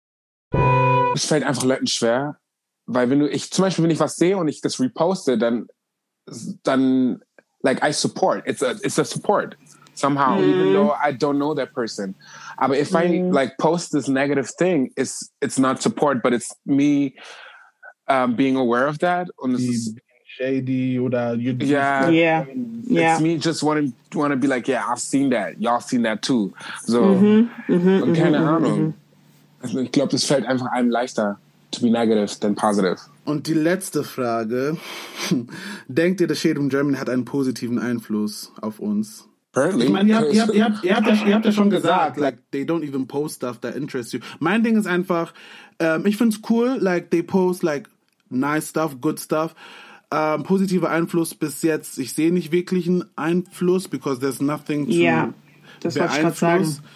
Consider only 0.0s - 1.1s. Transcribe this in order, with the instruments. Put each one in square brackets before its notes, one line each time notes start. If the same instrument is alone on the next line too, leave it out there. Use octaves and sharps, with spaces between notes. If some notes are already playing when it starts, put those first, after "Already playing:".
[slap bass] C3 [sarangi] B4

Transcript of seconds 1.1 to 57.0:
es fällt einfach Leuten schwer, weil wenn du, ich zum Beispiel, wenn ich was sehe und ich das reposte, dann, dann, like I support. It's a, it's a support somehow, mm. even though I don't know that person. But if mm. I like post this negative thing, it's it's not support, but it's me um, being aware of that. Und es shady oder you yeah yeah yeah it's me just wanting to want to be like yeah I've seen that y'all seen that too so mm -hmm, und keine mm -hmm, Ahnung -hmm. ich glaube das fällt einfach einem leichter to be negative than positive Und die letzte Frage. Denkt ihr, das Shade Room Germany hat einen positiven Einfluss auf uns? Apparently. Ich meine, ihr habt, ihr, habt, ihr, habt, ihr, habt ja, ihr habt ja schon gesagt, like, they don't even post stuff that interests you. Mein Ding ist einfach, ähm, ich find's cool, like, they post, like, nice stuff, good stuff. Ähm, positiver Einfluss bis jetzt, ich sehe nicht wirklich einen Einfluss, because there's nothing to Ja, das sagen.